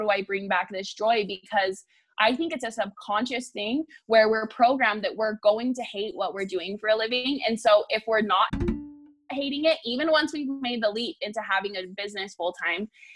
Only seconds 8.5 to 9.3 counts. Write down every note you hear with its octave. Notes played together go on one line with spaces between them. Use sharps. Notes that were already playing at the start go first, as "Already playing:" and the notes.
C#4
F4
D4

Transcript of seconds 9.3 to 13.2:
hating it, even once we've made the leap into having a business full time,